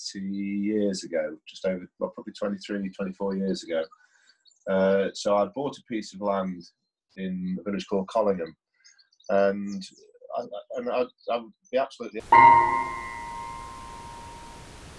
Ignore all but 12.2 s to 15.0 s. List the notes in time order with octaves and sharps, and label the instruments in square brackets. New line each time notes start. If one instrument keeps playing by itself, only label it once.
[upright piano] A#5 C6 B6 C7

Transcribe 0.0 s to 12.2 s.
years ago, just over, well, probably 23, 24 years ago. Uh, so I bought a piece of land in a village called Collingham, and I, and I, I'll be absolutely